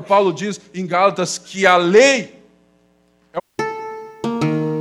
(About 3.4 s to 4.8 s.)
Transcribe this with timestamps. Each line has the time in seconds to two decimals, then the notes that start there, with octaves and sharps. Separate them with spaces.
3.59 A4
4.24 A#3
4.41 D#3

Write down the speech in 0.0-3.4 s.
Paulo diz em Gálatas que a lei é